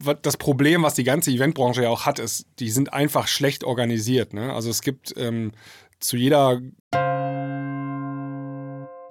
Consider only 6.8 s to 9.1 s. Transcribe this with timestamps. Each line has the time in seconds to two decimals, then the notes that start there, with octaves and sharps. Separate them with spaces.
6.93 C#3 C5 F5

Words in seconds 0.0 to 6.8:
das Problem, was die ganze Eventbranche ja auch hat, ist, die sind einfach schlecht organisiert. Ne? Also es gibt ähm, zu jeder